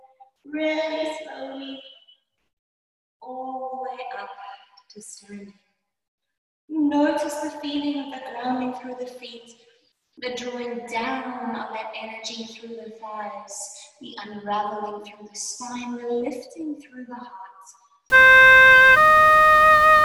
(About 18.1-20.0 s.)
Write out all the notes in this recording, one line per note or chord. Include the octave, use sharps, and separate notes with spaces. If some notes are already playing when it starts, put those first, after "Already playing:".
C5
D#5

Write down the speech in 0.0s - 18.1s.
really slowly all the way up to standing. Notice the feeling of the grounding through the feet, the drawing down of that energy through the thighs, the unraveling through the spine, the lifting through the heart.